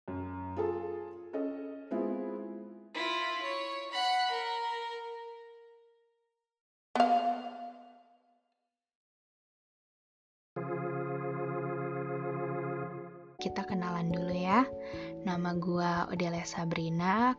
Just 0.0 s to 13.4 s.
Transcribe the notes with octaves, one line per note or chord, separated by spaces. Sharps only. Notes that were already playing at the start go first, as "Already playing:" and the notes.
F#2
F4 G#4 A4 A5
C#4 A4 D#5
G#3 B3 C4 E4 F4
E4 F4
C#5
F#5 B5
A#4
B3 F5
C#3 F3 F4 G#4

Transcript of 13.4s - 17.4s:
kita kenalan dulu ya. Nama gue Odelia Sabrina,